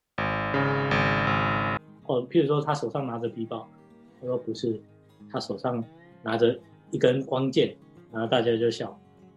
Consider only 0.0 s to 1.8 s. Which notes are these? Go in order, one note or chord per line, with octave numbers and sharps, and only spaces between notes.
G#1
C#3
G#1
G#1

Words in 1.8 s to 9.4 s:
哦，譬如说他手上拿着皮包，他说不是，他手上拿着一根光剑，然后大家就笑。